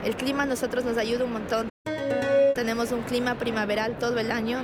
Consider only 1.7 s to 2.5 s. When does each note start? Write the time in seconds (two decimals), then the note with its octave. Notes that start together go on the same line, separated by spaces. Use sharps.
1.86 D#4
1.98 C#4
2.10 B3
2.22 C#4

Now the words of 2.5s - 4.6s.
Tenemos un clima primaveral todo el año.